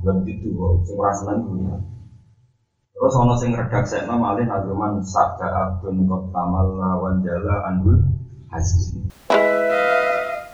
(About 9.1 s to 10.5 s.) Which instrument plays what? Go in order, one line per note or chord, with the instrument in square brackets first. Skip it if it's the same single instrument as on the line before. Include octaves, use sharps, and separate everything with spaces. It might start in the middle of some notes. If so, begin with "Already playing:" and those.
[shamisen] G#3 D#4 E4 [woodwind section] B4 E5
[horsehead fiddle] D#5 F5